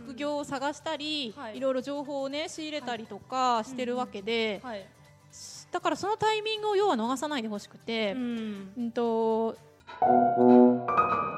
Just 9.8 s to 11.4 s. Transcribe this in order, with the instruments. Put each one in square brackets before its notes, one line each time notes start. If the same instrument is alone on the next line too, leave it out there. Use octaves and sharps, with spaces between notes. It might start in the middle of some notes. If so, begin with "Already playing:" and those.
[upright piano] F#5
[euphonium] B2 [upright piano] F5
[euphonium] B2
[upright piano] D6
D#6
D6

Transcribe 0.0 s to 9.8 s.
副業を探したり、はい。い、ろいろ情報をね仕入れたりとかしてるわけで、はい、だからそのタイミングを要は逃さないでほしくて、うん。うんと